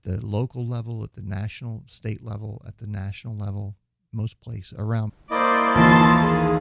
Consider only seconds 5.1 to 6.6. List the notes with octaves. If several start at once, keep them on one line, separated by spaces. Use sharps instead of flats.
A#3 E4 C5 D5 D#5
A#1 D#2 E3 D#4 A5 C6
G#4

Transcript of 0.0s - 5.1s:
the local level, at the national, state level, at the national level, most places, around